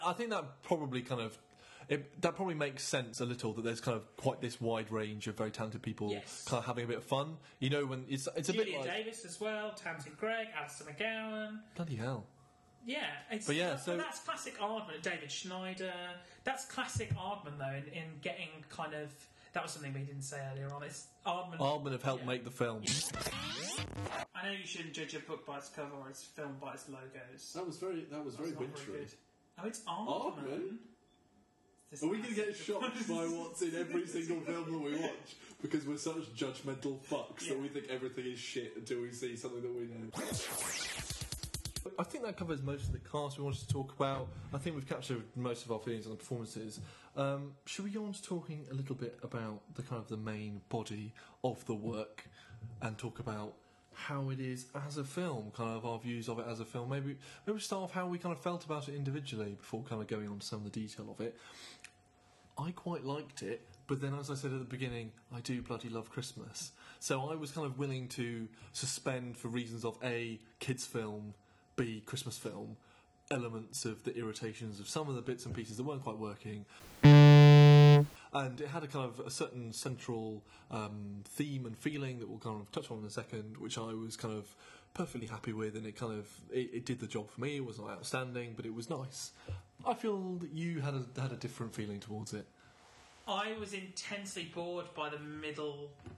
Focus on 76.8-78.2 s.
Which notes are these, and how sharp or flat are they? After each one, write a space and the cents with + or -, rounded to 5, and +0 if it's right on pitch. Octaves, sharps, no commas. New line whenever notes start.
D3 -5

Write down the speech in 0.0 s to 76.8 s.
I think that probably kind of. It, that probably makes sense a little that there's kind of quite this wide range of very talented people Yes. kind of having a bit of fun. You know, when it's it's a Julia bit like Davis as well, Tamsin Greig, Alistair McGowan. bloody hell. Yeah, it's, But yeah, but so- that's classic Aardman. David Schneider. That's classic Aardman though, in, in getting kind of. That was something we didn't say earlier on. It's Aardman. Aardman have helped Yeah. make the film. I know you shouldn't judge a book by its cover or its film by its logos. That was very. That was That's not very good. Oh, it's Aardman. Aardman? This Are we going to get massive- shocked by what's in every single film that we watch because we're such judgmental fucks Yeah. that we think everything is shit until we see something that we know? I think that covers most of the cast we wanted to talk about. I think we've captured most of our feelings on the performances. Um, should we go on to talking a little bit about the kind of the main body of the work and talk about how it is as a film, kind of our views of it as a film. Maybe maybe start off how we kind of felt about it individually before kind of going on to some of the detail of it. I quite liked it, but then, as I said at the beginning, I do bloody love Christmas. So I was kind of willing to suspend, for reasons of A, kids' film, B, Christmas film, elements of the irritations of some of the bits and pieces that weren't quite working.